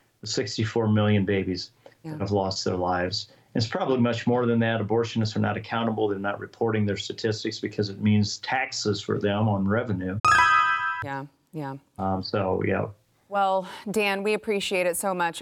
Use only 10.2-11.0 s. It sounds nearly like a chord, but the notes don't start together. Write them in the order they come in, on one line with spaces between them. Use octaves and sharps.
D#6 E6 G#6 G6 B5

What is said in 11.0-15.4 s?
Yeah, yeah. Um, so, yeah, well, Dan, we appreciate it so much.